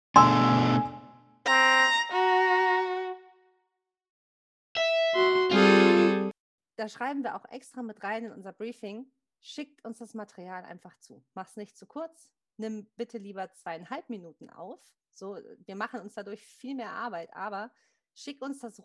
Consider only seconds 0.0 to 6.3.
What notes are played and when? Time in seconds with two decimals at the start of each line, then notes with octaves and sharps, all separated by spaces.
0.16 B2 A3 D4 G#5 C6 E6
1.46 C4 A#5
2.13 F#4 A#5
4.77 E5
5.15 F#4 C6
5.51 G3 C4 F4 G#4 A4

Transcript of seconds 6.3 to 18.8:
da schreiben wir auch extra mit rein in unser Briefing, schickt uns das Material einfach zu. Mach es nicht zu kurz, nimm bitte lieber zweieinhalb Minuten auf. So, wir machen uns dadurch viel mehr Arbeit, aber schick uns das